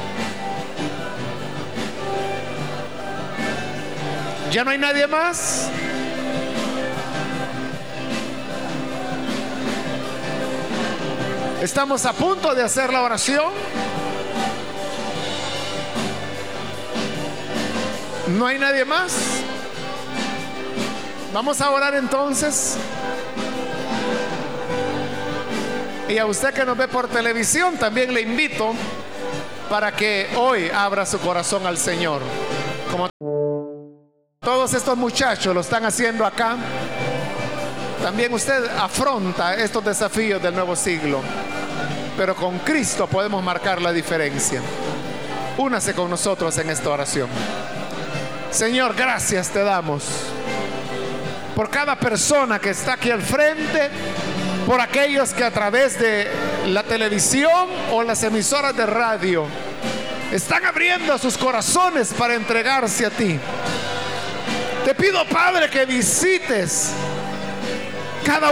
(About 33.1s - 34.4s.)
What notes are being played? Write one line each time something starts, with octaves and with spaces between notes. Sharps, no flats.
D3